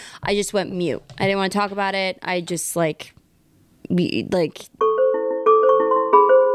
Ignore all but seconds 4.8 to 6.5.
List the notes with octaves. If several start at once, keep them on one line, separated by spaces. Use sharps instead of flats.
A4 C#6
C5
E4
E4
A4 D6
C5
C#6
E4
E4 C6
G#4 B5
C5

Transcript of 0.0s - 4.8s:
I just went mute. I didn't want to talk about it. I just like like